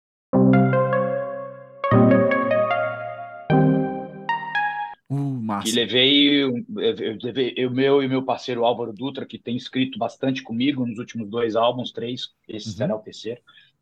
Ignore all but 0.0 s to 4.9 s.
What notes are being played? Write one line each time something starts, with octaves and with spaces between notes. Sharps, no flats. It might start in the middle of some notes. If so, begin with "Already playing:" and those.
C3 G3 C4
F5
C5
C#5
C#5
A#2 G3 C4 D#5
C#5
C#5
D#5
F5
D#3 G3 C4 G5
A#5
G#5